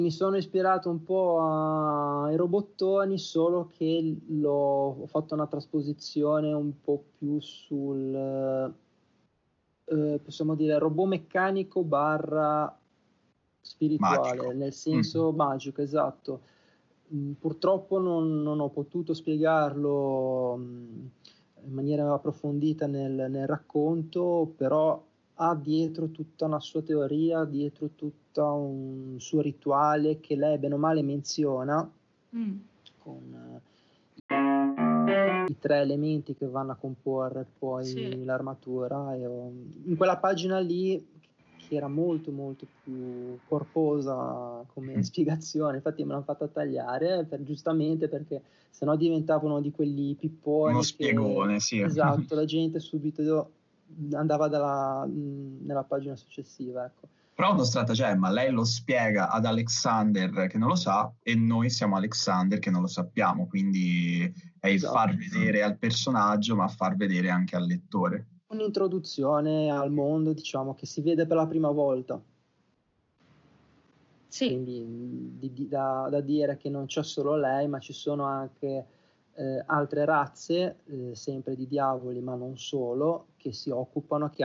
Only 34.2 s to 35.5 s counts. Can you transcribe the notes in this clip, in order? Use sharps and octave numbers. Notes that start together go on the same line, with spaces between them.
C#3
D#2
G3
F#3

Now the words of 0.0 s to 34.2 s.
mi sono ispirato un po' ai robottoni, solo che l'ho, ho fatto una trasposizione un po' più sul, eh, possiamo dire, robot meccanico barra spirituale, magico. nel senso mm. magico, esatto. Mm, purtroppo non, non, ho potuto spiegarlo mm, in maniera approfondita nel, nel racconto, però ha dietro tutta una sua teoria, dietro tutto un suo rituale che lei bene o male menziona mm. con uh,